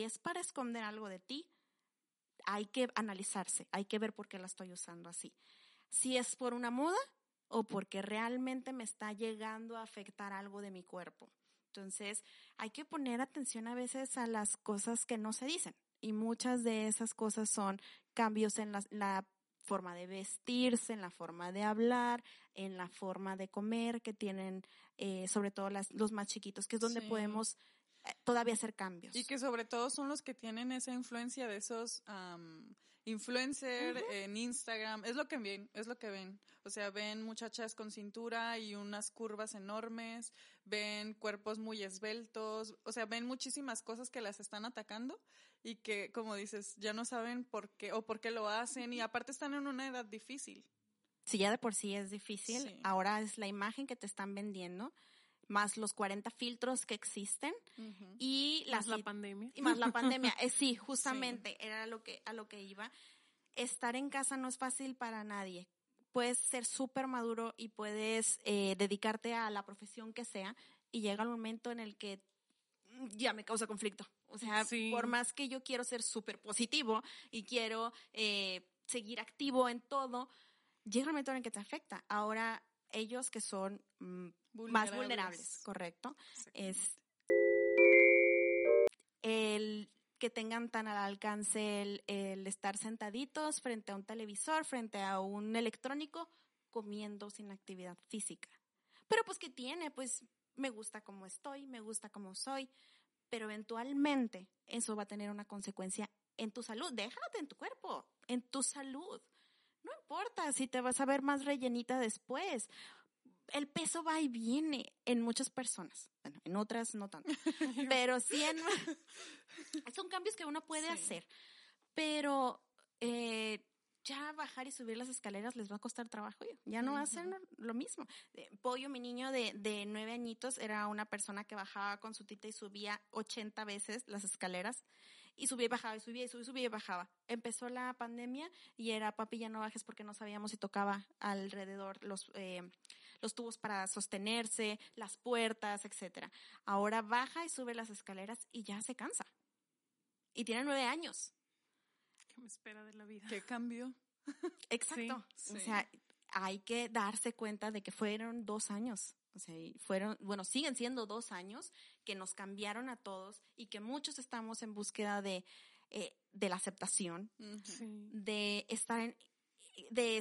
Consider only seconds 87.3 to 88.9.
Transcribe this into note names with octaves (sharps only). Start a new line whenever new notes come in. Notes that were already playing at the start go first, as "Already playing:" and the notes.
Already playing: F4 G#4 C5 B6
F4 G#4 C5 D7
C#7
C7
C#7
G4 A#4 D5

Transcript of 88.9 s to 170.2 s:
el que tengan tan al alcance el, el estar sentaditos frente a un televisor, frente a un electrónico, comiendo sin actividad física. Pero pues, ¿qué tiene? Pues me gusta como estoy, me gusta como soy, pero eventualmente eso va a tener una consecuencia en tu salud. Déjate en tu cuerpo, en tu salud. No importa si te vas a ver más rellenita después. El peso va y viene en muchas personas. Bueno, en otras no tanto. Pero sí en... Son cambios que uno puede Sí. hacer. Pero eh, ya bajar y subir las escaleras les va a costar trabajo. Ya, no va a ser lo mismo. Eh, Pollo, mi niño de, de nueve añitos, era una persona que bajaba con su tita y subía 80 veces las escaleras. Y subía y bajaba, y subía y subía y subía y bajaba. Empezó la pandemia y era papi ya no bajes porque no sabíamos si tocaba alrededor los, eh, los tubos para sostenerse, las puertas, etcétera. Ahora baja y sube las escaleras y ya se cansa. Y tiene nueve años. ¿Qué me espera de la vida? ¿Qué cambió? Exacto. Sí, O sea, hay que darse cuenta de que fueron dos años. O sea, y fueron, bueno, siguen siendo dos años que nos cambiaron a todos y que muchos estamos en búsqueda de, eh, de la aceptación, Sí. de estar en, de